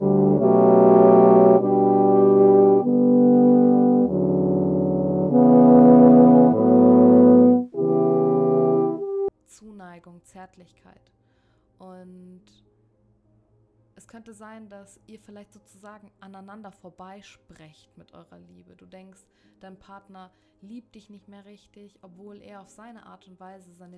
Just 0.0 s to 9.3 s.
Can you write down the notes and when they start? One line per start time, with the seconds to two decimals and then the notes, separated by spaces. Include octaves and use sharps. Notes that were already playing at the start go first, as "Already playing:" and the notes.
Already playing: D2 D3 G3
0.36 B2 F#3 A3 C#4 G4
1.59 B2 G3 D4 G4
2.83 D3 G3 B3
4.05 E2 D3 F#3 C#4
5.29 C#3 E3 B3
6.51 A2 F#3 B3
7.75 C#3 E3 B3 E4 G4
8.98 G4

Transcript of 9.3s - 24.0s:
Zuneigung, Zärtlichkeit. Und Es könnte sein, dass ihr vielleicht sozusagen aneinander vorbeisprecht mit eurer Liebe. Du denkst, dein Partner liebt dich nicht mehr richtig, obwohl er auf seine Art und Weise seine